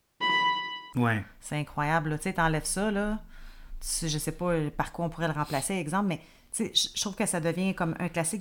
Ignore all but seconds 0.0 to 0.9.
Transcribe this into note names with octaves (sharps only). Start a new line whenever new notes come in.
B5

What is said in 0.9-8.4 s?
Ouais. C'est incroyable. Tu sais, t'enlèves ça, là. Tu- je sais pas euh, par quoi on pourrait le remplacer, exemple, mais tu sais, je trouve que ça devient comme un classique.